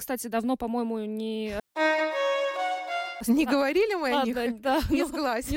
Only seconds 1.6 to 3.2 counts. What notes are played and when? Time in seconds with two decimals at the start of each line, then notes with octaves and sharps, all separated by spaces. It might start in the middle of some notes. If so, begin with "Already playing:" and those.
1.77 D#4
2.12 C#5
2.57 F#5
2.88 F5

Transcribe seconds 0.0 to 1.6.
Кстати, давно, по-моему, не...